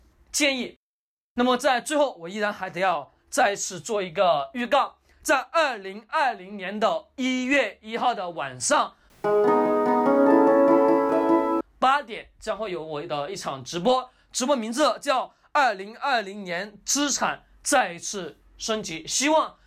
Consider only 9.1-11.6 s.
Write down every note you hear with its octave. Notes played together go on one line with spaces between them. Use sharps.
G#3
B3 D#4
G#3
B3 D#4
C#4
E4 A4
C#4
E4 A4
E4
B4 E5
E4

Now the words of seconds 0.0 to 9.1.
建议。那么在最后，我依然还得要再次做一个预告，在二零二零年的一月一号的晚上